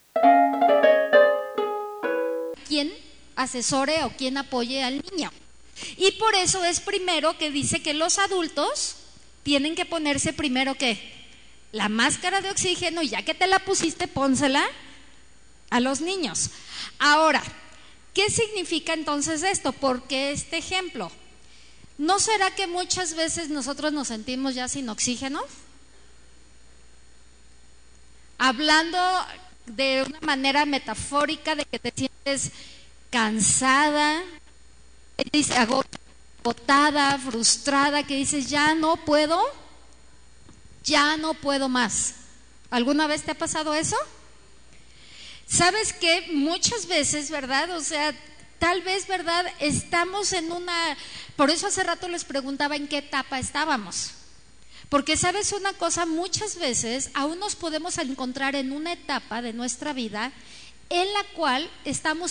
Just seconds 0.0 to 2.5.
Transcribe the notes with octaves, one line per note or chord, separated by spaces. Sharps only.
E5
C#4 D#5 F5
E5
F5
G#4 D5 E5
C#5 D#5
G#4 C5 D5
G#4
E4 B4 C#5